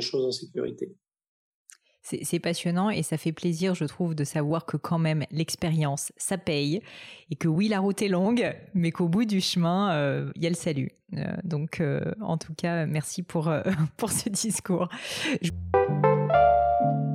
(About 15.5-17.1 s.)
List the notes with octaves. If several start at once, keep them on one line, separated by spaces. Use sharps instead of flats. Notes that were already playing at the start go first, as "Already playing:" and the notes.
Already playing: F2
G4 B4
D3 G3
A4 C5
E5
D2 D5 F5
D3 A3 C4